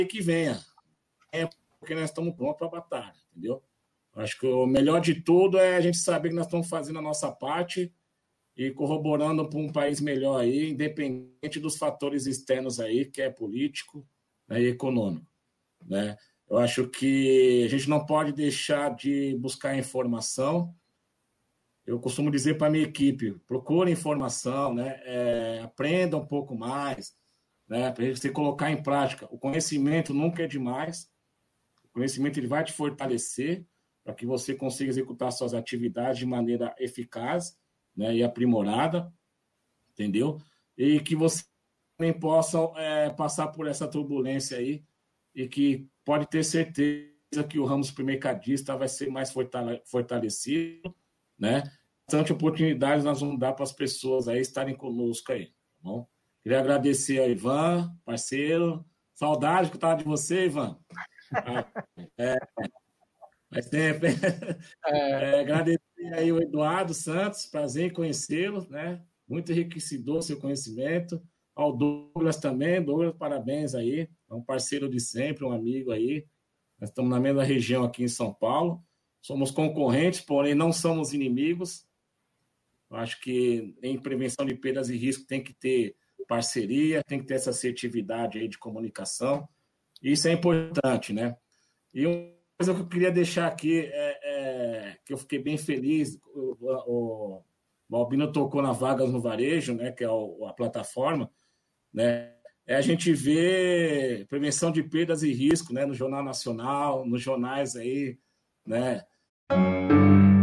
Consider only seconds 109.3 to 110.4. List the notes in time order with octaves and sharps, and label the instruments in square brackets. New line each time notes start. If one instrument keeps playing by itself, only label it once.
[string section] F#2 [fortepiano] C#4
[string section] G2 [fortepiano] D3